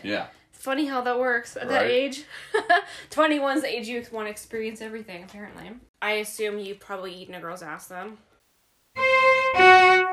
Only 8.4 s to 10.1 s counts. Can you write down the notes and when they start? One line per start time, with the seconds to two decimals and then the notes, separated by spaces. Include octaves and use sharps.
8.99 C5
9.57 F#4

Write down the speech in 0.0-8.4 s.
Yeah. Funny how that works at that Right. age. 21's the age you want to experience everything, apparently. I assume you've probably eaten a girl's ass then.